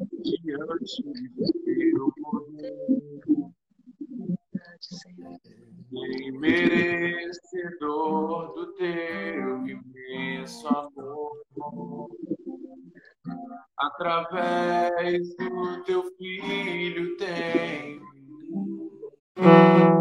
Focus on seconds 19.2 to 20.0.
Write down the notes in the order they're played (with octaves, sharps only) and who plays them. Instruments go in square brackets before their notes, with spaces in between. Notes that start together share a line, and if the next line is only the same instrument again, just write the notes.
[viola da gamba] E3 F#3